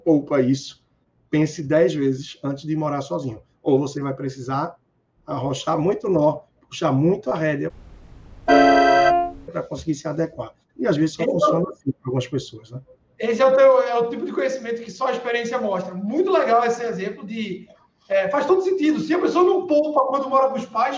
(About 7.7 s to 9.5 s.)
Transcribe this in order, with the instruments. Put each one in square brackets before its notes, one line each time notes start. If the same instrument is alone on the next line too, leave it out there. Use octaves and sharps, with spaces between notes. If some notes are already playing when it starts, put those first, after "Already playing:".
[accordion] C#3 E5 G6 [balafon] C#4 A4 D5 [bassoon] F4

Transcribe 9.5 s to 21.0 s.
para conseguir se adequar. E às vezes só então, funciona assim para algumas pessoas, né? Esse é o, teu, é o, tipo de conhecimento que só a experiência mostra. Muito legal esse exemplo de. É, faz todo sentido. Se a pessoa não poupa quando mora com os pais,